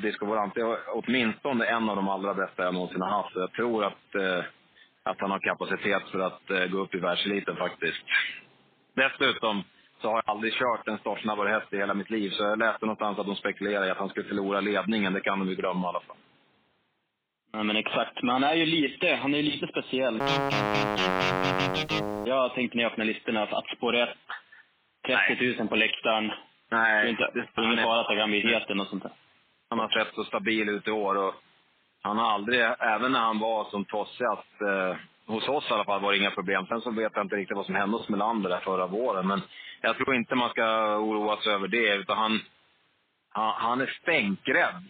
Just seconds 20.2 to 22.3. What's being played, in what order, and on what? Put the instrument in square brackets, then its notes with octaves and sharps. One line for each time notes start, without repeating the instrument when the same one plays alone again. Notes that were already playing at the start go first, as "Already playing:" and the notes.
Already playing: [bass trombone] C#3
[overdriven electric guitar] D#3
[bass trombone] G#2 [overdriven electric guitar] C#3
[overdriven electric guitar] C#3
[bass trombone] F#2 [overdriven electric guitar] F#3
[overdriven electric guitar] C#3
C#3
C#3
D#3
[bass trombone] G#2 [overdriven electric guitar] D#3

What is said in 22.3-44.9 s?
Jag tänkte när jag öppnade listorna att spår 1, 30 000 på läktaren. Nej. Det är, inte, det är ingen fara för graviditeten och sånt där. Han har sett så stabil ut i år och han har aldrig, även när han var som tossigast, eh, hos oss i alla fall, var det inga problem. Sen så vet jag inte riktigt vad som hände hos Melander där förra våren. Men jag tror inte man ska oroa sig över det, utan han, han, han är stänkrädd.